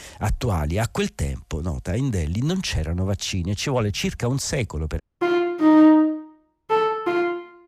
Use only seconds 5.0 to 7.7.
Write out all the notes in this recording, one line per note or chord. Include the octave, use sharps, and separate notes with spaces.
F4
D#4
A4
F4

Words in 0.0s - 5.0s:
attuali. A quel tempo, nota Indelli, non c'erano vaccini e ci vuole circa un secolo per